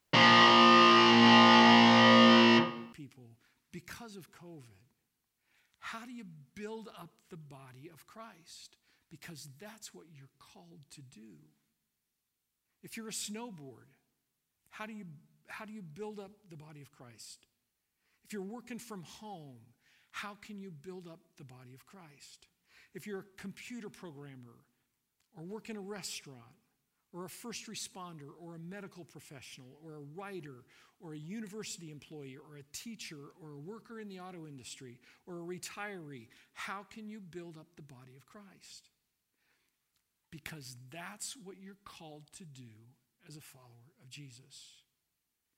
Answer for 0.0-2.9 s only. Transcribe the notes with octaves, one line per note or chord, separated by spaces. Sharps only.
A#2 F3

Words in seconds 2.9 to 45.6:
people because of COVID, how do you build up the body of Christ? Because that's what you're called to do. If you're a snowboard, how do you, how do you build up the body of Christ? If you're working from home, how can you build up the body of Christ? If you're a computer programmer or work in a restaurant, or a first responder, or a medical professional, or a writer, or a university employee, or a teacher, or a worker in the auto industry, or a retiree, how can you build up the body of Christ? Because that's what you're called to do as a follower of Jesus.